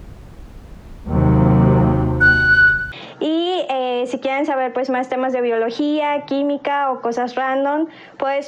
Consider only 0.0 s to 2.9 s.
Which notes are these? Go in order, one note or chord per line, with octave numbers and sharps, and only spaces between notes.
D#2 C3 F#3
F#6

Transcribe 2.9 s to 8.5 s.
Y eh, si quieren saber pues más temas de biología, química o cosas random, pues